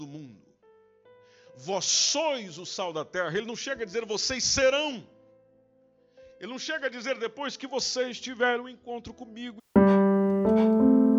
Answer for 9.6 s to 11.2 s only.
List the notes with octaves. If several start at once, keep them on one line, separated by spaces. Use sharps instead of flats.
G3
A3
C4